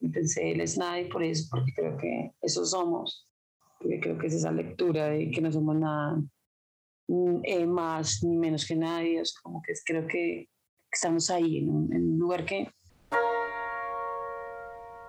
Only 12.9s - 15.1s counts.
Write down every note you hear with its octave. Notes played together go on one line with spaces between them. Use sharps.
A#4 C#5 F5 A#5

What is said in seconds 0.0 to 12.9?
Pensé, él es nadie por eso, porque creo que eso somos. Porque creo que es esa lectura de que no somos nada mm, eh, más ni menos que nadie. O como que creo que estamos ahí en un, lugar que